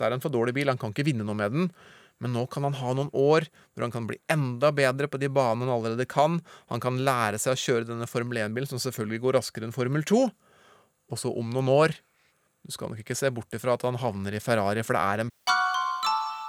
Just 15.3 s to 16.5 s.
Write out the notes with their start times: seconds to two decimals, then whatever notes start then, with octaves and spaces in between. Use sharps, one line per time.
15.47 F#5 B5 C#6 D6 F6 F#6
15.74 C6
16.03 A5 D6 E6